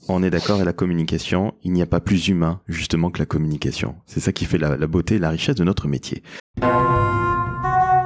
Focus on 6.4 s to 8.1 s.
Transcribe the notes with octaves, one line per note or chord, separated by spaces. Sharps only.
A#2
B2 F4
B2
G#2
A2
A#2
B2
C3 F#4
C3 F#4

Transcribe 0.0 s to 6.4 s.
On est d'accord. Et la communication, il n'y a pas plus humain justement que la communication. C'est ça qui fait la, la beauté, la richesse de notre métier.